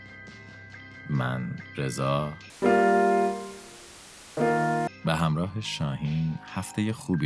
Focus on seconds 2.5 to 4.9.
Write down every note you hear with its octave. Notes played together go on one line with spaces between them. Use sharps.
G3 A#3 F4
D#3 A#3 F4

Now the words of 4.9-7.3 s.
به همراه شاهین هفته خوبی